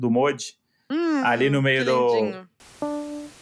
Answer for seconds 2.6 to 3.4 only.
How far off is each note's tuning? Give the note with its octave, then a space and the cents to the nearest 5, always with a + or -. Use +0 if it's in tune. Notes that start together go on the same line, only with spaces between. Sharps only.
D4 +5